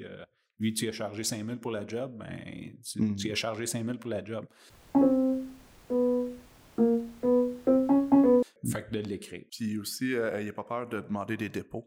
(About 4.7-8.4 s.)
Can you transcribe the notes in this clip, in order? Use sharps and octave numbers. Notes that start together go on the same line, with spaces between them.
C#4
C4
B3
A#3
B3
C4
C#4
C#4
B3